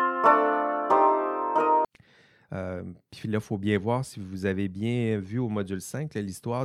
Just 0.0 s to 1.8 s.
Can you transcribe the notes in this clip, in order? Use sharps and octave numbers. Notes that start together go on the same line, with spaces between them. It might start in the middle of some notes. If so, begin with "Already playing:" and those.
Already playing: C4 F4 C5
A3 D4 A4 D5
D#4 G4 C5
D#4 A#4 D#5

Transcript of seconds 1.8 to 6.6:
Puis là, il faut bien voir si vous avez bien vu au module 5 l'histoire